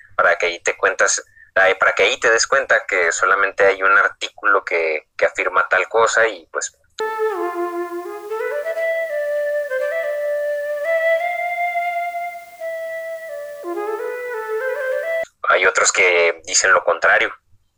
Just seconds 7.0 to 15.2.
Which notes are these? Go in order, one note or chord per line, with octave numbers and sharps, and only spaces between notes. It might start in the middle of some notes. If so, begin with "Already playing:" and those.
Already playing: A4
F4
G#4
A4
B4
D5
E5
E5
D5
C5
D5
E5
D5
E5
F5
E5
D5
F4
G#4
A4
B4
A4
C5
B4
D5
C5
D5
E5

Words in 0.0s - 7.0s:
para que ahí te cuentas, para que ahí te des cuenta que solamente hay un artículo que, que afirma tal cosa y pues